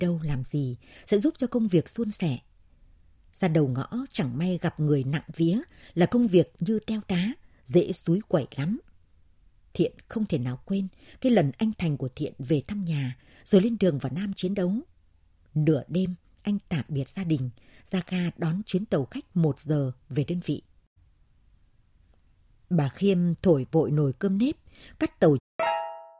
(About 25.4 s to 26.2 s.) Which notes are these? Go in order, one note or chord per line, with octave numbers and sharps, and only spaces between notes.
E5 G#5 A#5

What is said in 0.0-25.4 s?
đâu làm gì sẽ giúp cho công việc suôn sẻ. Ra đầu ngõ chẳng may gặp người nặng vía là công việc như đeo đá, dễ suối quẩy lắm. Thiện không thể nào quên cái lần anh Thành của Thiện về thăm nhà rồi lên đường vào Nam chiến đấu. Nửa đêm, anh tạm biệt gia đình, ra ga đón chuyến tàu khách một giờ về đơn vị. Bà Khiêm thổi vội nồi cơm nếp, cắt tàu